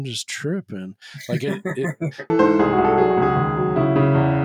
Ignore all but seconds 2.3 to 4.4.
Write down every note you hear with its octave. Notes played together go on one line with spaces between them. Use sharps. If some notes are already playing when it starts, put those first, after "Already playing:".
Already playing: E3 A4
G#2 C5
C2 G#4
F#4
C2
A4
F#3 G#4
F#4
C#2 G#4
D#2
F#3
C#3 E4
C#3
E2